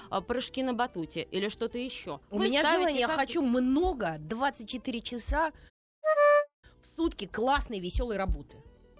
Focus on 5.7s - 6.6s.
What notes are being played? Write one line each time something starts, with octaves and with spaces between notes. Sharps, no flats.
D#5
D5